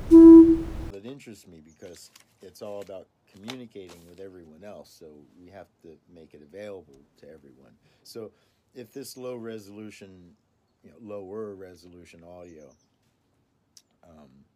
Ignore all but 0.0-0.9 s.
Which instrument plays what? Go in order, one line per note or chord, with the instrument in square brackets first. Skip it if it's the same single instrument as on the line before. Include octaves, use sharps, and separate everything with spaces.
[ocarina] E4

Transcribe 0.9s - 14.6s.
that interests me because it's all about communicating with everyone else. So we have to make it available to everyone. So if this low resolution, you know, lower resolution audio um,